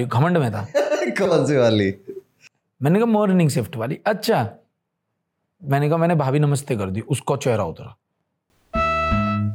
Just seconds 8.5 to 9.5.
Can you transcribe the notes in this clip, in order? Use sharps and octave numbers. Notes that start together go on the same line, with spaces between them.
D#2 E5
G#2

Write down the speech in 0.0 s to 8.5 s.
घमंड में था। कौन सी वाली? मैंने कहा मॉर्निंग शिफ्ट वाली। अच्छा। मैंने कहा मैंने भाभी नमस्ते कर दी उसका चेहरा उतरा।